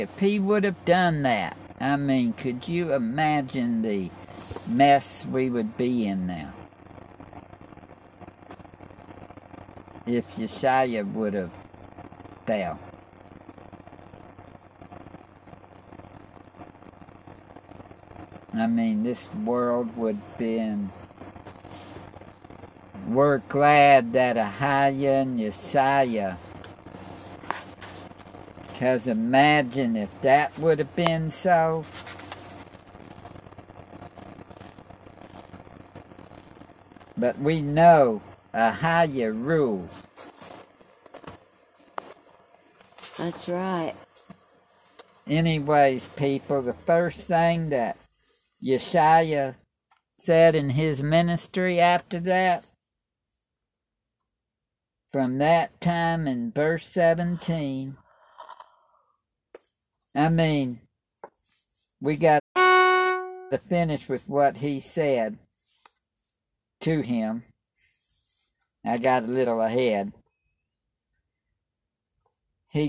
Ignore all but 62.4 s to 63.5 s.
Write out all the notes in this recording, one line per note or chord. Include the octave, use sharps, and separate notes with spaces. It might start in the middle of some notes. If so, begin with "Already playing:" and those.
F#4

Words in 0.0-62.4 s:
if he would have done that. I mean, could you imagine the mess we would be in now? If Yeshua would have fell. I mean, this world would been. We're glad that Ahiah and Yeshaya Because imagine if that would have been so. But we know Ahiah rules. That's right. Anyways, people, the first thing that Yeshaya said in his ministry after that, from that time in verse 17, I mean, we got